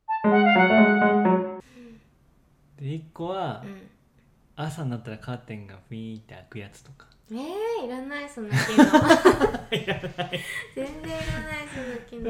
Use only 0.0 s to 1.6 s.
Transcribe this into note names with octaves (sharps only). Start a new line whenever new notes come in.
A5
G#3
F#5
F5
F#3 F#5
A3
G#3
G#3
F#3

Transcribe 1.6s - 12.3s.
で1個はうん。朝になったらカーテンがフィーって開くやつとか。えー、いらないその機能。全然いらないその機能。